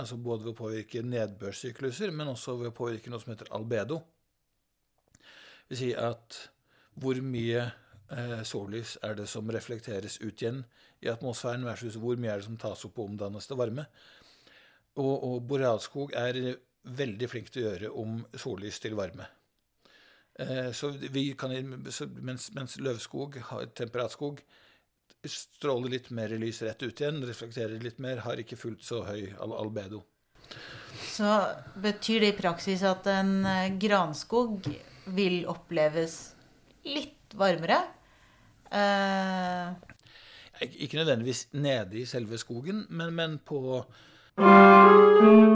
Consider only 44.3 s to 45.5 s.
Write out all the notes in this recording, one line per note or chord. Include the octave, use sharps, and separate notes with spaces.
G3 F4
G#4
A3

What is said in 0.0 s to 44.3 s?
altså Både ved å påvirke nedbørssykluser, men også ved å påvirke noe som heter albedo. Det vil si at hvor mye eh, sollys er det som reflekteres ut igjen i atmosfæren, versus hvor mye er det som tas opp og omdannes til varme. Og, og borealskog er veldig flink til å gjøre om sollys til varme. Eh, så vi kan, mens, mens, løvskog, temperatskog, stråler litt mer lys rett ut igjen, reflekterer litt mer, har ikke fullt så høy albedo. Så betyr det i praksis at en eh, granskog vil oppleves litt varmere? Eh... Ikke nødvendigvis nede i selve skogen, men, men på